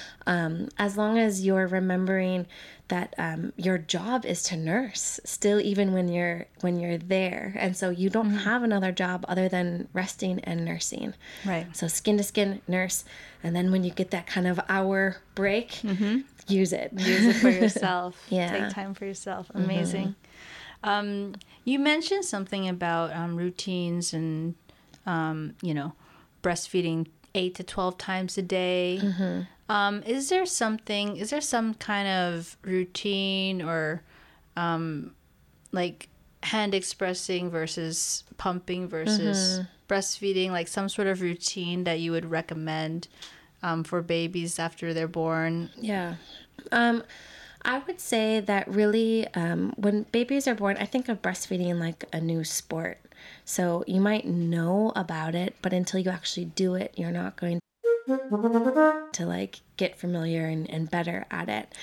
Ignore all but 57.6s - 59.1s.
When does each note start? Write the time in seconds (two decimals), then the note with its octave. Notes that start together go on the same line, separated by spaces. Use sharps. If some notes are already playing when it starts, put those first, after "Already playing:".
57.84 A#4
58.07 C4
58.30 G#3
58.41 A#3
58.52 A#3
58.64 C4
58.75 D#4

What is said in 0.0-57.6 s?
Um, as long as you're remembering that um, your job is to nurse still even when you're when you're there and so you don't Mm-hmm. have another job other than resting and nursing Right. so skin to skin nurse, and then when you get that kind of hour break, use it. Use it for yourself. Yeah. Take time for yourself. Amazing. Um, you mentioned something about um, routines and, um, you know, breastfeeding eight to 12 times a day. Um, is there something, is there some kind of routine or um, like hand expressing versus pumping versus breastfeeding, like some sort of routine that you would recommend um, for babies after they're born? Yeah. Um, I would say that really, um, when babies are born, I think of breastfeeding like a new sport. So you might know about it, but until you actually do it, you're not going